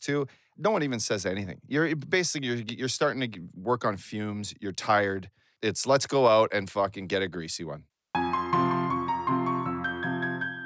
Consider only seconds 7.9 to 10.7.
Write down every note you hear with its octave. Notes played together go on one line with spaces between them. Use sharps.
F2 G#5
C6
C3 F3 C6
C6
F2 C#6
A#5
C3 F3 C6
C#6
F2 E6
G6
C3 F3 G#6
G#6
G6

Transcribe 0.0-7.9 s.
too. No one even says anything. You're basically you're you're starting to work on fumes. You're tired. It's let's go out and fucking get a greasy one.